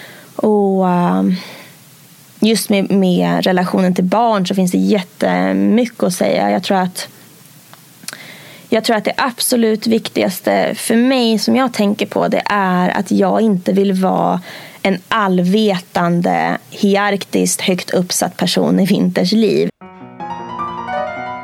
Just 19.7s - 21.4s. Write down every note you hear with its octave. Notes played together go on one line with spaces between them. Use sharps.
F#3
B2
F3 G#5
A#5
A#2
B5
F3 D6
B5
A#2 A#5
F#5
D5
F#3 D#5
F5
B2 F#5
B5